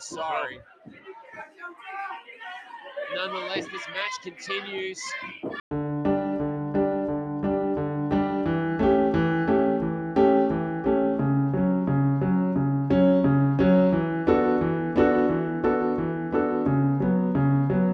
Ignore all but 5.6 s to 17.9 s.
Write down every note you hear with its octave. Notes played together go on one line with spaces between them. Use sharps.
D3
G3 D4 G4
D3
G3 D4 G4
D3
G3 D4 G4
D3
G3 D4 G4
E3
A3 C#4 G4
E3
A3 C#4 G4
E3
A3 C#4 G4
E3
A3 C#4 G4
C#3
F#3 C#4
C#3
F#3 C#4
C#3
F#3 C#4
C#3
F#3 C#4
E3
B3 D4 F#4 A4
E3
B3 D4 F#4 A4
E3
B3 D4 F#4 A4
E3
B3 D4 F#4 A4
C#3
F#3 B3
C#3
F#3 B3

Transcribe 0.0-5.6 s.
sorry. Nonetheless, this match continues.